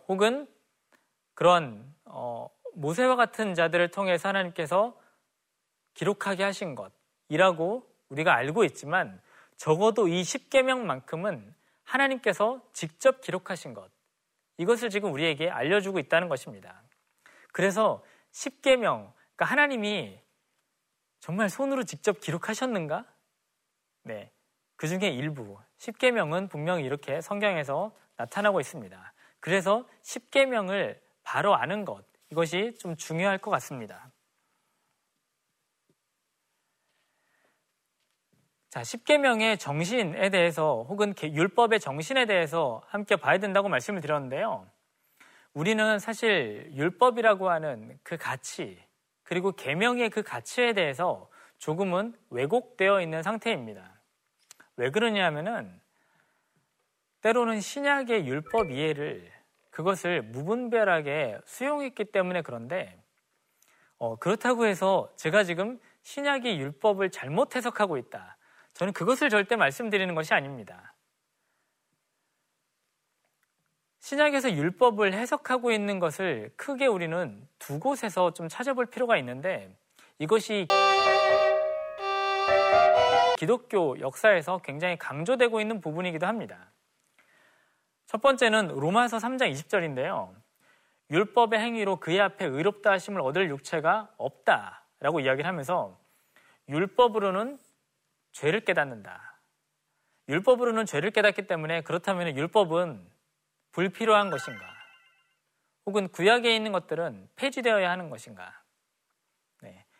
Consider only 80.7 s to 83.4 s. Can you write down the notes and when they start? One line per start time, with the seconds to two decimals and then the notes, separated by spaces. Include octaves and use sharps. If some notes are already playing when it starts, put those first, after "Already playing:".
Already playing: G4 C5 D5
80.98 E5
81.06 C#5 D#5
81.29 C#5 D#5
82.01 G4
82.48 D5 E5
82.72 D#5 F5
82.96 B4 E5 F#5
83.07 F#5
83.12 F5 G5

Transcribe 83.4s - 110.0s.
기독교 역사에서 굉장히 강조되고 있는 부분이기도 합니다. 첫 번째는 로마서 3장 20절인데요. 율법의 행위로 그의 앞에 의롭다 하심을 얻을 육체가 없다라고 이야기를 하면서 율법으로는 죄를 깨닫는다. 율법으로는 죄를 깨닫기 때문에 그렇다면 율법은 불필요한 것인가? 혹은 구약에 있는 것들은 폐지되어야 하는 것인가? 네.